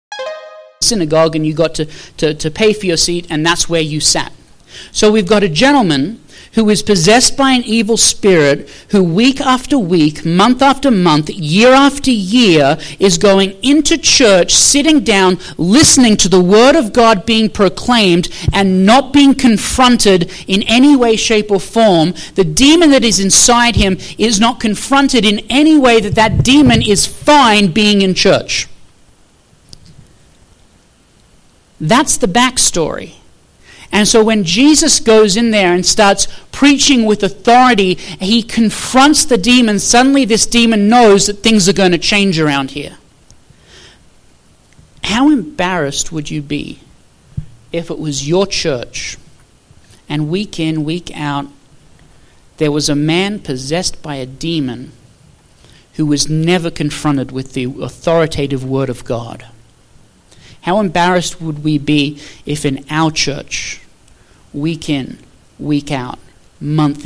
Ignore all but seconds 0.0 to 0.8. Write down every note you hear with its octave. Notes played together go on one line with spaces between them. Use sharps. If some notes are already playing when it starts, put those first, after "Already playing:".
G#5
C5
D#5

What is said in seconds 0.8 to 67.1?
synagogue and you got to, to, to pay for your seat, and that's where you sat. So we've got a gentleman who is possessed by an evil spirit, who week after week, month after month, year after year, is going into church, sitting down, listening to the Word of God being proclaimed, and not being confronted in any way, shape, or form. The demon that is inside him is not confronted in any way that that demon is fine being in church. That's the backstory. And so when Jesus goes in there and starts preaching with authority, he confronts the demon. Suddenly, this demon knows that things are going to change around here. How embarrassed would you be if it was your church and week in, week out, there was a man possessed by a demon who was never confronted with the authoritative word of God? How embarrassed would we be if in our church, week in, week out, month